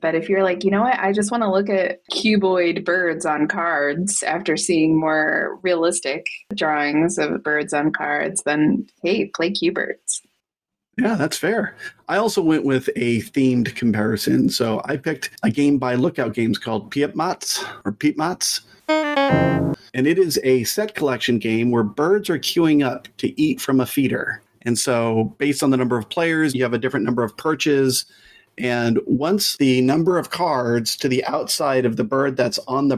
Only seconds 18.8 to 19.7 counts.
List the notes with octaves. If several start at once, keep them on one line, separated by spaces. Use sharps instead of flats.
D#4
D4
C#4
F#1 F2 C#3 E3 C4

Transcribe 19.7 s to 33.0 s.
And it is a set collection game where birds are queuing up to eat from a feeder. And so, based on the number of players, you have a different number of perches. And once the number of cards to the outside of the bird that's on the